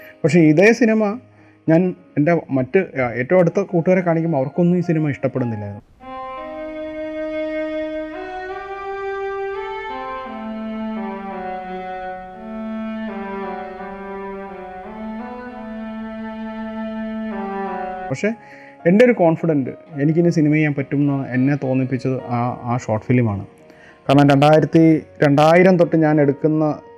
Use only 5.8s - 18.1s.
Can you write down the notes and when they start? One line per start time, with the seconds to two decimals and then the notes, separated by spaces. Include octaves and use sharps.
6.02 C4
6.37 D#4
8.13 F#4
8.49 G4
9.55 A4
9.90 C4
10.26 A3
10.96 G3
11.31 F#3
11.67 F#3
12.37 A3
13.08 G3
13.43 F#3
13.79 G3
14.49 F#3
14.85 A3
15.20 B3
15.55 A3
17.31 G3
17.67 F#3